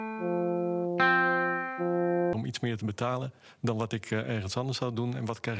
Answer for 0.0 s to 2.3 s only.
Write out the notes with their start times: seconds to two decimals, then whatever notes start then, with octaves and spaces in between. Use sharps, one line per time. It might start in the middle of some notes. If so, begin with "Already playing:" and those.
Already playing: A3
0.20 F3
1.00 C4
1.79 F3